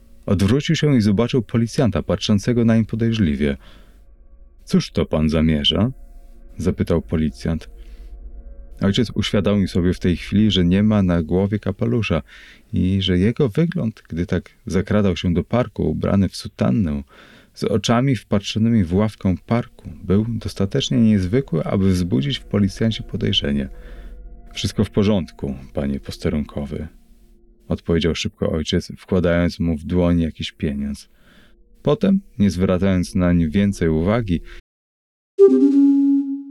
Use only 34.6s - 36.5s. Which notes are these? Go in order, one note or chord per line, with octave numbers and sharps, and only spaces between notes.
G4
C4
C#4
C#4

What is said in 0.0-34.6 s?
Odwrócił się i zobaczył policjanta patrzącego na nim podejrzliwie. Cóż to pan zamierza? zapytał policjant. Ojciec uświadomił sobie w tej chwili, że nie ma na głowie kapelusza i że jego wygląd, gdy tak zakradał się do parku, ubrany w sutannę, z oczami wpatrzonymi w ławkę parku, był dostatecznie niezwykły, aby wzbudzić w policjancie podejrzenie. Wszystko w porządku, panie posterunkowy, odpowiedział szybko ojciec, wkładając mu w dłoń jakiś pieniądz. Potem, nie zwracając nań więcej uwagi,